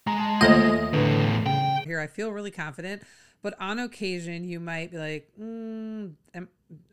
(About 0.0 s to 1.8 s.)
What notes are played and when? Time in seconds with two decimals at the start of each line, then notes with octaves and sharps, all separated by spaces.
0.07 G#3 A#5
0.20 A5
0.41 D#2 A3 F4 A4 C5 D#5 E5
0.93 E2 A2 D3 B4
1.46 C#3 G5